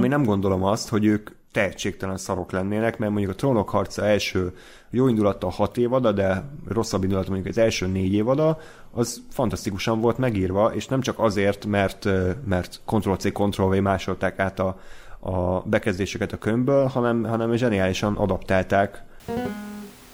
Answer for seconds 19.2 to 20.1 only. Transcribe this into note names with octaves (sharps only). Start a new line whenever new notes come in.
A#3
B3
G#3